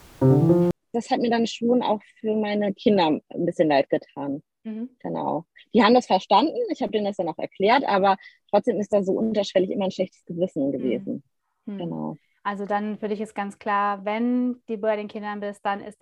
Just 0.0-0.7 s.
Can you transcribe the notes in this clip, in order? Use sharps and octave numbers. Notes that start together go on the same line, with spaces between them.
C3
D3
E3
F3